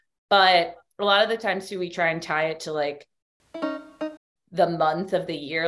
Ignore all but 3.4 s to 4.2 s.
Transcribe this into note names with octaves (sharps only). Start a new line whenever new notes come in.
E4
C#4 D#4
D#4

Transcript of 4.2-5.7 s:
the month of the year.